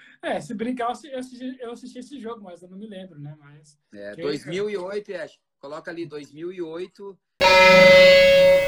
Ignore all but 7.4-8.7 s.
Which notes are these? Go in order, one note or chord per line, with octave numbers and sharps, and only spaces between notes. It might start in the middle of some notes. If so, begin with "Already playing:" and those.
C#5 A#5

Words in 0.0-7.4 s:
É, se brincar, eu assisti, eu assisti esse jogo, mas eu não me lembro, né? Mas, é, 2008, Yash. Coloca ali 2008,